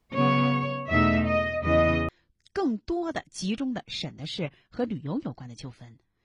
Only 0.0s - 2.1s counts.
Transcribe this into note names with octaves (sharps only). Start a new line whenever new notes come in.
C#3 F#3 B3 C#5
E2 B2 A3 D#4 E5
D#5
E2 C#3 E3 D#5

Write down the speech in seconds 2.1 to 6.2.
更多的集中的审的是和旅游有关的纠纷。